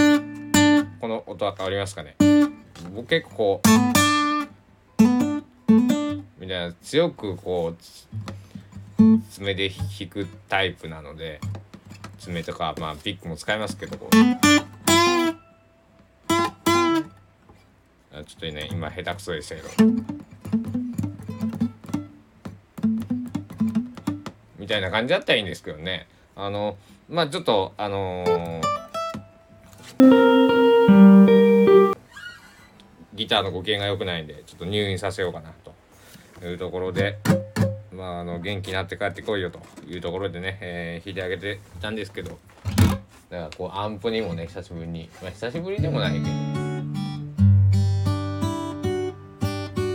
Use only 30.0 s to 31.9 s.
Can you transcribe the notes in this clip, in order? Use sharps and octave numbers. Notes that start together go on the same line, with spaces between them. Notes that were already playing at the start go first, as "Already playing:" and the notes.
Already playing: C4
A#4
A#4
G3
A#4
G4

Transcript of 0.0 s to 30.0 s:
この音は変わりますかね？僕結構こう、みたいな強くこう、爪で弾くタイプなので、爪とか、まあピックも使いますけど、こう。あちょっとね、今下手くそでしたけど。みたいな感じだったらいいんですけどね。あの、まあちょっと、あのー